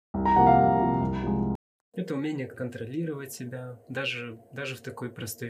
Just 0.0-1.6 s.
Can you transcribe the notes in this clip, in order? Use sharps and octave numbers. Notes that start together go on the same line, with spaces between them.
C2
A#5
C3 F3 A#3 F#5
F5
C2
C3 F3 A#3
C2
C3 F3 G#3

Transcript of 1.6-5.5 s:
Это умение контролировать себя, даже, даже в такой простой